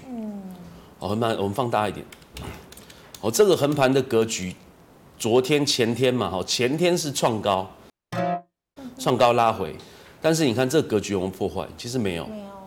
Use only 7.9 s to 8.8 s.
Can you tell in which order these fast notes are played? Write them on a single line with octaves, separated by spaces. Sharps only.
F3 F#3 E4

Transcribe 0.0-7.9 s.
嗯。好，横盘，我们放大一点。哦，这个横盘的格局，昨天、前天嘛，哈，前天是创高，